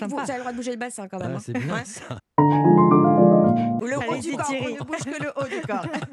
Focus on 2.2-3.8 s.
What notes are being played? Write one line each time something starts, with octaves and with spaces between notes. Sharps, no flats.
D3 A#5
G#5
F3 G#3 G#5
C6
D3 D6
F5
F3 G#3 D5
D#5
A#2 F5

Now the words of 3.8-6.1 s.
Ou le haut du corps. On ne bouge que le haut du corps.